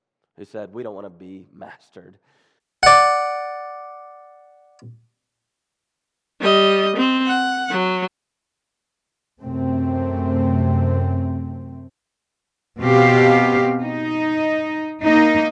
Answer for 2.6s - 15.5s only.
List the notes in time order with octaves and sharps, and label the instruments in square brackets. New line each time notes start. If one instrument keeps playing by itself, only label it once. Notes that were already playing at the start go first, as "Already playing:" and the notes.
[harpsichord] D5 F#5
[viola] G3 D#5
C4
F#5
F#3
[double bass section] F#2 C3 A3 C4
[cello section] B2 C4 G4 F5
D#4
A#3 D#4